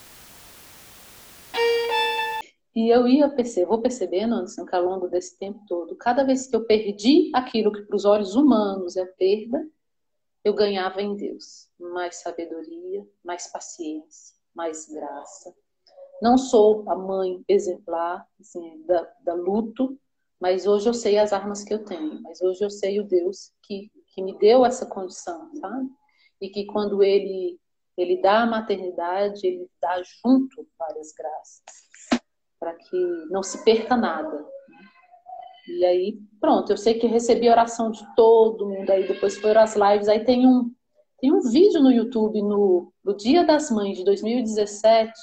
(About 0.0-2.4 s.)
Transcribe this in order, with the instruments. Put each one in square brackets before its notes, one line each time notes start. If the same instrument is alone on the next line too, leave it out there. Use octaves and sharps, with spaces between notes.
[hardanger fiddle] A#4
A5